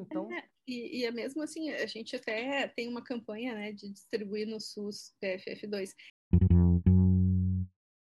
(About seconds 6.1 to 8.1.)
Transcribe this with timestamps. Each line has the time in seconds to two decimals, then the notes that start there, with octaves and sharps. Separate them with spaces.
6.33 F2
6.41 F#2
6.50 F2
6.86 F#2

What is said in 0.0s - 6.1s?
Então... É, e, e é mesmo assim, a gente até tem uma campanha né, de distribuir no SUS PFF2.